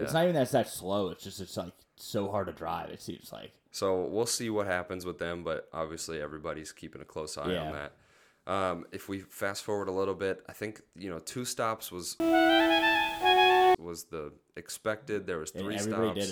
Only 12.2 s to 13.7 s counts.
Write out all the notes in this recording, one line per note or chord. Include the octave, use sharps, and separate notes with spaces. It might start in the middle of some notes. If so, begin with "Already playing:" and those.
Already playing: E4
F#5
G5
A5
G#5
A5
G#5
F#4 G#5
G#5
A5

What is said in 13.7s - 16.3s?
was the expected. There was And three everybody stops.